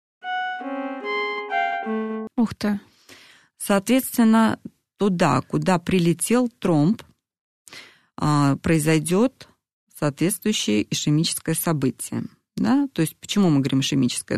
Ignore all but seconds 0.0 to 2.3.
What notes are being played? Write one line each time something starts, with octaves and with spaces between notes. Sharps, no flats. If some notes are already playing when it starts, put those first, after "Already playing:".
F#5
C4 C#4
G#4 C6
F5 G5
A3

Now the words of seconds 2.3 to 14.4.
Ух ты. Соответственно, туда, куда прилетел тромб, э, произойдет соответствующее ишемическое событие. Да? То есть почему мы говорим ишемическое?